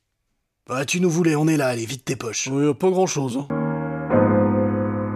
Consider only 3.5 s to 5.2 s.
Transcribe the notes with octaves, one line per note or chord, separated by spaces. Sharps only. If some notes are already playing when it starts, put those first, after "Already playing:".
Already playing: D#2 D#3 A#3 C#4
A#1 G#2 F3 B3 D#4